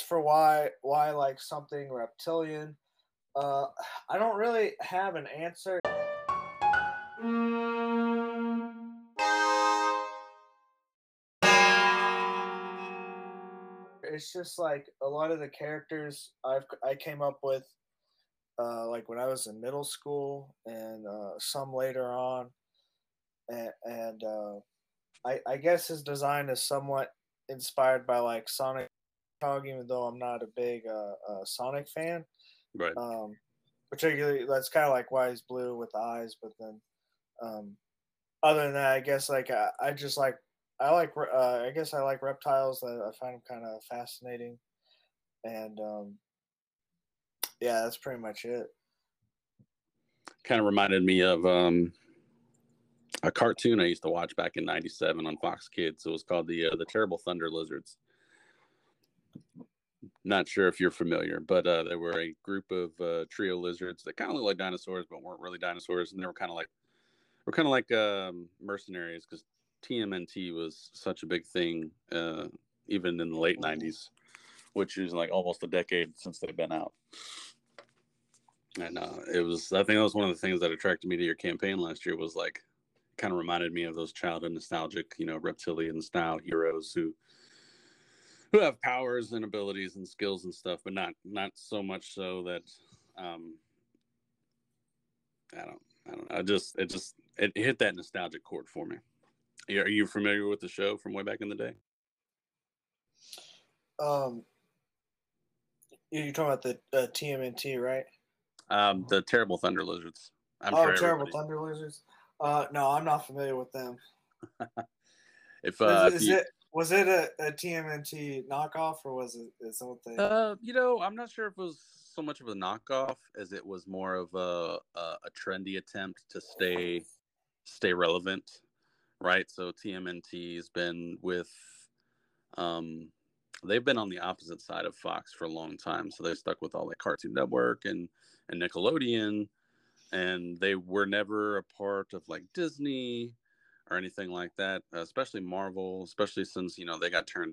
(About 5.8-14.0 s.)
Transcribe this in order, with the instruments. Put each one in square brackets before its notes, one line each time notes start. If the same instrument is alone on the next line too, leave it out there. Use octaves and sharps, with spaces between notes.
[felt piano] D5
C#6
G#5
F#6
[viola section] A#3
[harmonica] D#4 G#4 [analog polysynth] C5
[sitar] F#3 G3 A#3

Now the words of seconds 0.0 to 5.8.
for why why like something reptilian, uh, I don't really have an answer.